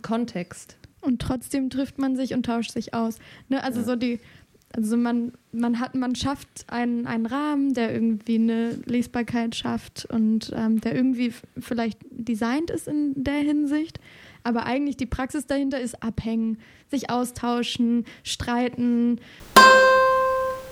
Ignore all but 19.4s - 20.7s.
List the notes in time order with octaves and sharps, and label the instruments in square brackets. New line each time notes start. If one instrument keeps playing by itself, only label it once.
[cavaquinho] C5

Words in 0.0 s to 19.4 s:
Kontext. Und trotzdem trifft man sich und tauscht sich aus. Ne? Also ja. so die, also man, man hat, man schafft einen, einen Rahmen, der irgendwie eine Lesbarkeit schafft und ähm, der irgendwie vielleicht designt ist in der Hinsicht. Aber eigentlich die Praxis dahinter ist abhängen, sich austauschen, streiten,